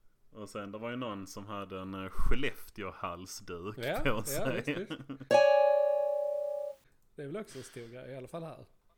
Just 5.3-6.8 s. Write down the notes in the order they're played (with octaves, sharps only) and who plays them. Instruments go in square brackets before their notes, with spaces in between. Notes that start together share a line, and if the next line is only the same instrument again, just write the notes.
[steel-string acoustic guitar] C#5 D5 G#5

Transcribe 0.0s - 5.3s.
Och sen det var ju någon som hade en uh, Skellefteå-halsduk Ja, på ja sig. visst, visst.